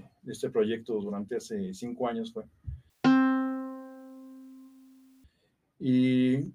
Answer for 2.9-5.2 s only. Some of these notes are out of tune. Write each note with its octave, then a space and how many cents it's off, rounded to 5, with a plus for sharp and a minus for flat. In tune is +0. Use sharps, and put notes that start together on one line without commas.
C4 +10